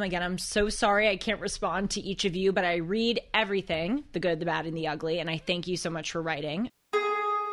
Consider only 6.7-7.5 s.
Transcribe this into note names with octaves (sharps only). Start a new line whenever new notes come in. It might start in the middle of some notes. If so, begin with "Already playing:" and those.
G#4